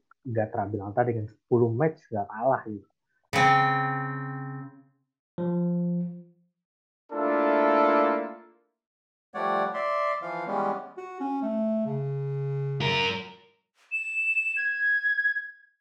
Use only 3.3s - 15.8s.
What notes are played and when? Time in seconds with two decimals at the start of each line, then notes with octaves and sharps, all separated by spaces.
3.33 C#3 C4
5.38 F3
7.12 A3 A#3 D4 E4 F4 A4
9.34 F3 G3 A3 C#5 D5 F#5
9.74 D5 E5 C6
10.22 E3 F3 F5
10.46 E3 G3 G#3 B3 C#4
10.98 F#4
11.20 C#4
11.42 A3
11.86 C#3
12.81 F#3 A#4
13.92 E7
14.57 G#6